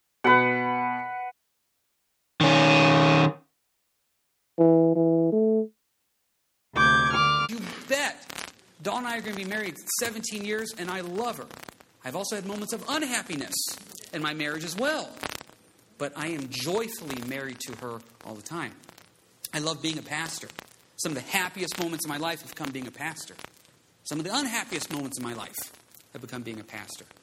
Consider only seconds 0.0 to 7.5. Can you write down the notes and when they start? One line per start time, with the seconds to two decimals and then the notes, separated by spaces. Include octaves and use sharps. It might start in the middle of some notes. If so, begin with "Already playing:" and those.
0.24 B2 B4 F#5
2.41 D#3 C#4
4.59 E3
4.95 E3
5.32 A3
6.74 D2 C3 D6 G6 G#6
7.12 D3 D6 F6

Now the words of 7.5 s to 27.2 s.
You bet. Dawn and I are going to be married 17 years, and I love her. I've also had moments of unhappiness in my marriage as well. But I am joyfully married to her all the time. I love being a pastor. Some of the happiest moments in my life have come being a pastor. Some of the unhappiest moments in my life have become being a pastor.